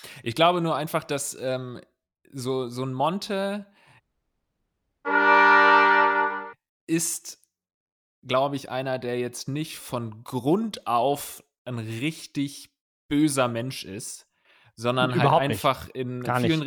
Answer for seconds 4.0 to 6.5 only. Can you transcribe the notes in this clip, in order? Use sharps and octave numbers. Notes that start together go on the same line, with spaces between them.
G3 D4 A#4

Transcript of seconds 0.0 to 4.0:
ich glaube nur einfach, dass ähm, so, so ein Monte